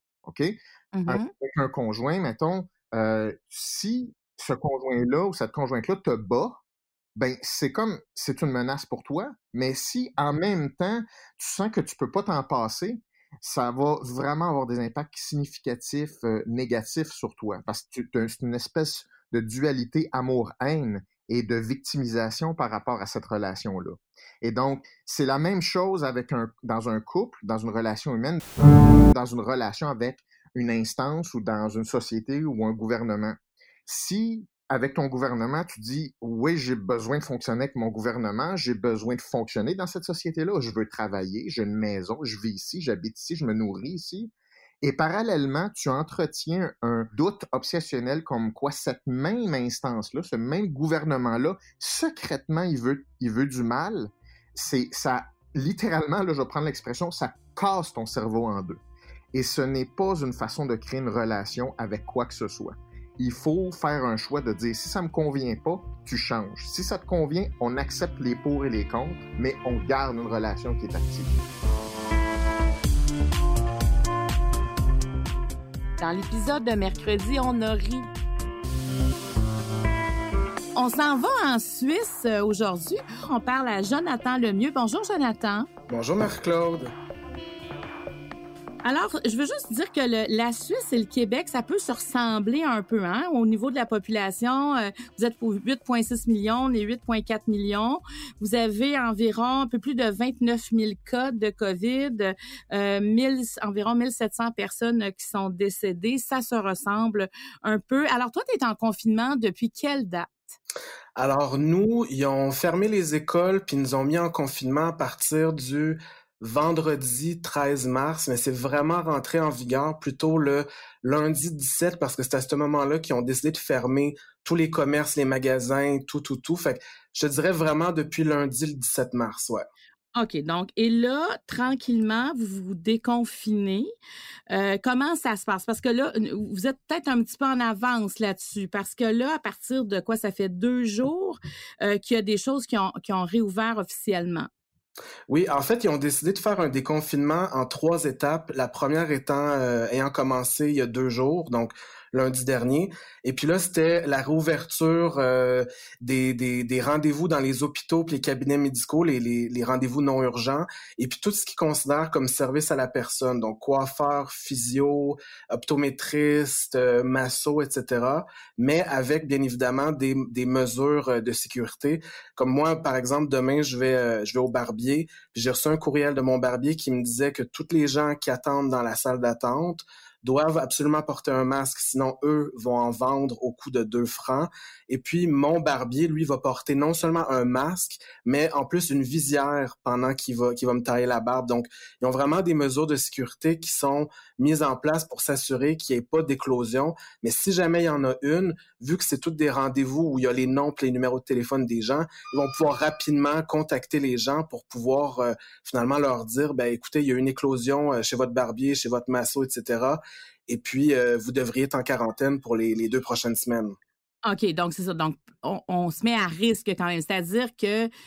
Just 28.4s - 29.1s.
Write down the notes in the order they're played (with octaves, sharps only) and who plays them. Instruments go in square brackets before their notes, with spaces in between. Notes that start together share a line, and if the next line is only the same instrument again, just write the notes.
[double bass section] A1 G2 D3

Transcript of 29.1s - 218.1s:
dans une relation avec une instance ou dans une société ou un gouvernement. Si avec ton gouvernement, tu dis oui, j'ai besoin de fonctionner avec mon gouvernement, j'ai besoin de fonctionner dans cette société-là, je veux travailler, j'ai une maison, je vis ici, j'habite ici, je me nourris ici. Et parallèlement, tu entretiens un doute obsessionnel comme quoi cette même instance-là, ce même gouvernement-là, secrètement, il veut, il veut du mal. C'est ça, littéralement, là, je vais prendre l'expression, ça casse ton cerveau en deux. Et ce n'est pas une façon de créer une relation avec quoi que ce soit il faut faire un choix de dire si ça me convient pas, tu changes. Si ça te convient, on accepte les pour et les contre, mais on garde une relation qui est active. Dans l'épisode de mercredi, on a ri. On s'en va en Suisse euh, aujourd'hui. On parle à Jonathan Lemieux. Bonjour Jonathan. Bonjour Marc-Claude. Alors, je veux juste dire que la Suisse et le Québec, ça peut se ressembler un peu, hein, au niveau de la population. Euh, vous êtes pour 8,6 millions, les 8,4 millions. Vous avez environ un peu plus de 29 000 cas de COVID, euh, 1000, environ 1700 personnes qui sont décédées. Ça se ressemble un peu. Alors, toi, tu es en confinement depuis quelle date? Alors, nous, ils ont fermé les écoles puis nous ont mis en confinement à partir du vendredi 13 mars, mais c'est vraiment rentré en vigueur plutôt le lundi 17 parce que c'est à ce moment-là qu'ils ont décidé de fermer tous les commerces, les magasins, tout, tout, tout. Fait que je dirais vraiment depuis lundi le 17 mars, ouais. OK, donc, et là, tranquillement, vous vous déconfinez. Euh, comment ça se passe? Parce que là, vous êtes peut-être un petit peu en avance là-dessus, parce que là, à partir de quoi, ça fait deux jours euh, qu'il y a des choses qui ont, qui ont réouvert officiellement. Oui, en fait, ils ont décidé de faire un déconfinement en trois étapes. La première étant euh, ayant commencé il y a deux jours, donc lundi dernier. Et puis là, c'était la réouverture euh, des, des, des rendez-vous dans les hôpitaux puis les cabinets médicaux, les, les, les rendez-vous non urgents, et puis tout ce qu'ils considèrent comme service à la personne, donc coiffeur, physio, optométriste, euh, masso, etc. Mais avec bien évidemment des, des mesures euh, de sécurité. Comme moi, par exemple, demain, je vais euh, je vais au barbier, j'ai reçu un courriel de mon barbier qui me disait que toutes les gens qui attendent dans la salle d'attente doivent absolument porter un masque, sinon eux vont en vendre au coût de 2 francs. Et puis mon barbier, lui, va porter non seulement un masque, mais en plus une visière pendant qu'il va, qu'il va me tailler la barbe. Donc, ils ont vraiment des mesures de sécurité qui sont mises en place pour s'assurer qu'il n'y ait pas d'éclosion. Mais si jamais il y en a une, vu que c'est toutes des rendez-vous où il y a les noms et les numéros de téléphone des gens, ils vont pouvoir rapidement contacter les gens pour pouvoir euh, finalement leur dire, ben écoutez, il y a une éclosion euh, chez votre barbier, chez votre masso, etc. Et puis, euh, vous devriez être en quarantaine pour les, deux prochaines semaines. OK, donc c'est ça. Donc, on, se met à risque quand même. C'est-à-dire qu'il